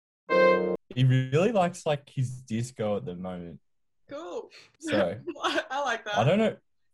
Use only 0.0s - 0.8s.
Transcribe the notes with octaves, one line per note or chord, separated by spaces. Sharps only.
F2 D#3 F#3 C5